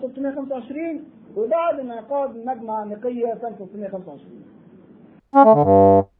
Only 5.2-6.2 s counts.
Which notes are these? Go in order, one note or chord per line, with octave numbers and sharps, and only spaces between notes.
C#4
A3
D3
G2